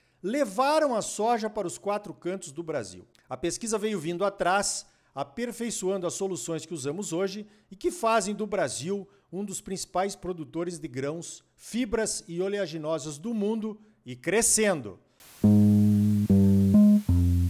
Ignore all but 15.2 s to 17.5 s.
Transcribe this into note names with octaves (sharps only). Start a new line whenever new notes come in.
G#2
G2
G#3
F2